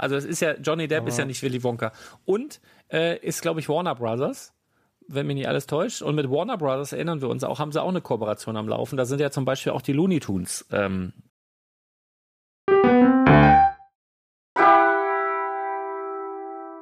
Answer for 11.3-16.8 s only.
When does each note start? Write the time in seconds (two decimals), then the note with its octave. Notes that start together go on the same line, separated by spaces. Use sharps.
12.68 G4
12.84 B3
13.01 C4
13.26 D2
13.43 G5
14.56 E4 G4 F#5 B5